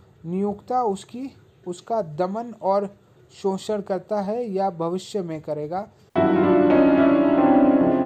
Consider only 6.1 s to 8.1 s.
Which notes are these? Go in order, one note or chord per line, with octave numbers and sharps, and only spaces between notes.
G2 D#3 F#3 E4 F#4
F4
D4 E4
C#4 D#4
D4 E4
C4 D4
F2 C#3 F3